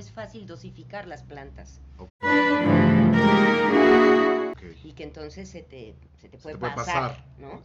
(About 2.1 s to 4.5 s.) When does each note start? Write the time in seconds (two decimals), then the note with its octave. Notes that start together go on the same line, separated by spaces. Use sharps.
2.24 D4 B4
2.62 G2 C#3 E3 F3 A3
3.15 G#3 A#3 D#4 G4 A#4
3.69 A#3 D4 E4 F#4 G#4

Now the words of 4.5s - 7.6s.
Y que entonces se te, se te, puede, pasar, ¿no?